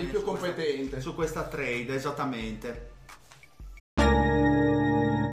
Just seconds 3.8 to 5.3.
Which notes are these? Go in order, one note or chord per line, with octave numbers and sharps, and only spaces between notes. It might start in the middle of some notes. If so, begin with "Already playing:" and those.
C#2 A2 D4 A#4 G#5 A#6